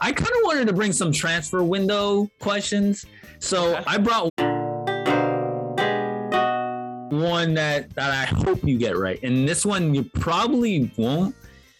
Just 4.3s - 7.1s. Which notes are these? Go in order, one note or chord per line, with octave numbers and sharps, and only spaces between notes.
A#2 D3
G4
B2 D3 A#3 C5
G#3 B3 G4
F#4 D#5